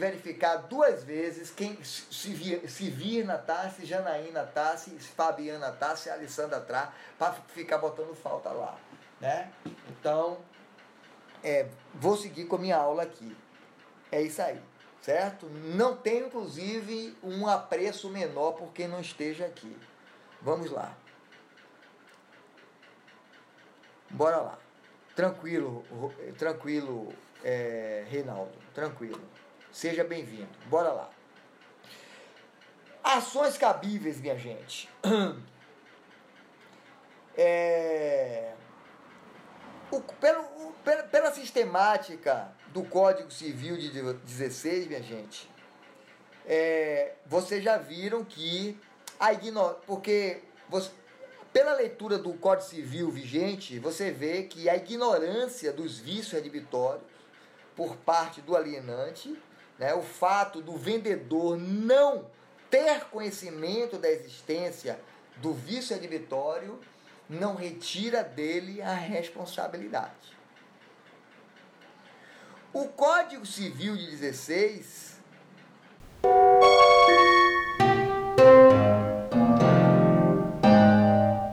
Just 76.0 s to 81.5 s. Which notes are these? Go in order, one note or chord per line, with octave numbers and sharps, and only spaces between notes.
G4 B4 F#5
B4 D5 F5 C#6
F4 A6 A#6
G4
C4
G#2
E2 A#2
C3 D#3 F3 G3 A3
G#2 G#3 D5 G5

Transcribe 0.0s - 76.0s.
verificar duas vezes quem se vir, se vir na tá, Janaína tá, se Fabiana tá, se Alessandra tá, para ficar botando falta lá né? Então, é, vou seguir com a minha aula aqui. É isso aí, certo? Não tenho, inclusive, um apreço menor por quem não esteja aqui. Vamos lá. Bora lá. Tranquilo, tranquilo, é, Reinaldo. Tranquilo. Seja bem-vindo. Bora lá. Ações cabíveis, minha gente. É, o, pelo, o, pela, pela sistemática do Código Civil de 16, minha gente, é, vocês já viram que a ignorância. Porque você, pela leitura do Código Civil vigente, você vê que a ignorância dos vícios redibitórios por parte do alienante, né, o fato do vendedor não ter conhecimento da existência do vício redibitório não retira dele a responsabilidade. O Código Civil de 16,